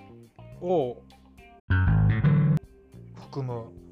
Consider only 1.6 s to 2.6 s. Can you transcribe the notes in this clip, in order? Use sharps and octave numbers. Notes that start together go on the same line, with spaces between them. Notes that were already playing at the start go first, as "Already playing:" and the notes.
F#2
G#1
A2
D3 E3 F#3